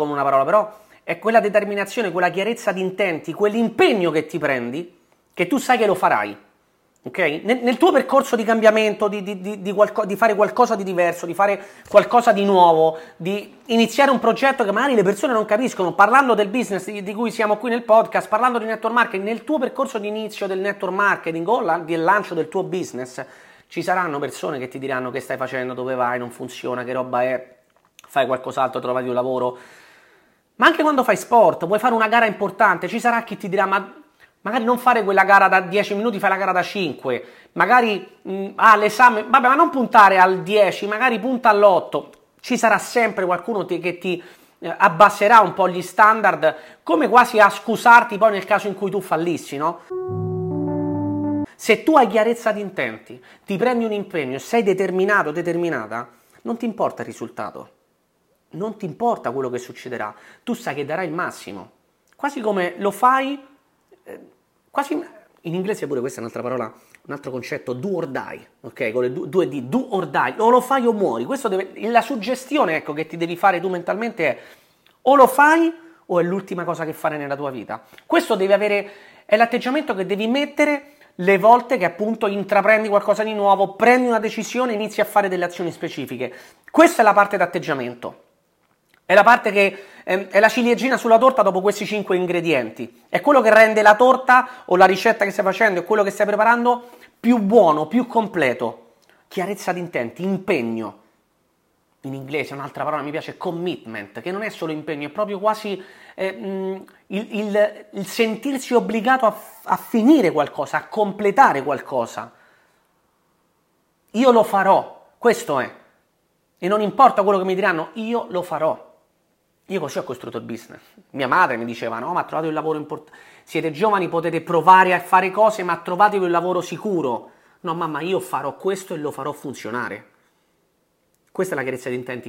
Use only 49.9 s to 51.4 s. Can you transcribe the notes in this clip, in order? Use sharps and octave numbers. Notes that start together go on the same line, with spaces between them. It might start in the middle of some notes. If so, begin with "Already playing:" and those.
Already playing: F#4
G#2 E3 B3
D4
D4
G#2 G#3 D4
D4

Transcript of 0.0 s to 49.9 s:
come una parola, però è quella determinazione, quella chiarezza di intenti, quell'impegno che ti prendi, che tu sai che lo farai, ok? Nel, nel tuo percorso di cambiamento, di, di, di, di, qualco, di fare qualcosa di diverso, di fare qualcosa di nuovo, di iniziare un progetto che magari le persone non capiscono, parlando del business di, cui siamo qui nel podcast, parlando di network marketing, nel tuo percorso di inizio del network marketing o la, del lancio del tuo business, ci saranno persone che ti diranno che stai facendo, dove vai, non funziona, che roba è, fai qualcos'altro, trovati un lavoro. Ma anche quando fai sport, vuoi fare una gara importante, ci sarà chi ti dirà ma Magari non fare quella gara da 10 minuti, fai la gara da 5. Magari mh, ah, l'esame, vabbè, ma non puntare al 10, magari punta all'8. Ci sarà sempre qualcuno che ti abbasserà un po' gli standard, come quasi a scusarti poi nel caso in cui tu fallissi, no?